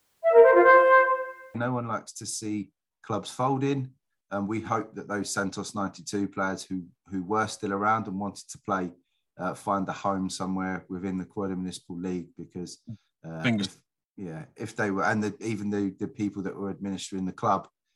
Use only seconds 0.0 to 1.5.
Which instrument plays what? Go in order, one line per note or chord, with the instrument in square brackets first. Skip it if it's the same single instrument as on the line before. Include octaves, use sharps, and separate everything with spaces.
[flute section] E5
A#4
C5
F4
C5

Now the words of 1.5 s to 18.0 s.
No one likes to see clubs folding. And we hope that those Santos 92 players who who were still around and wanted to play uh, find a home somewhere within the Croydon Municipal League because uh, if, yeah, if they were and the, even the the people that were administering the club,